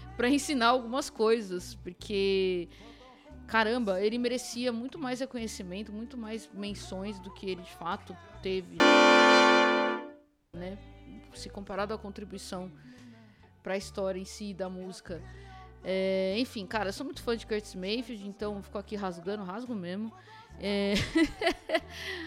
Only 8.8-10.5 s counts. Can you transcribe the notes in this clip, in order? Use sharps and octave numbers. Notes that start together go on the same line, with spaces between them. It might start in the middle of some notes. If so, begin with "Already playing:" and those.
Already playing: A3 C4 D4 F4 B4 D5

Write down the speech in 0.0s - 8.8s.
para ensinar algumas coisas, porque caramba, ele merecia muito mais reconhecimento, muito mais menções do que ele de fato teve,